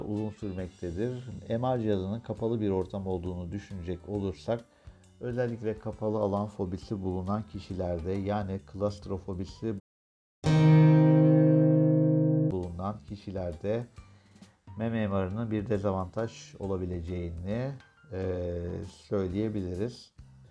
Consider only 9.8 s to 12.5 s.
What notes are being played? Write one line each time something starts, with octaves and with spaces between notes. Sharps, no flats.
C3 D#3 C4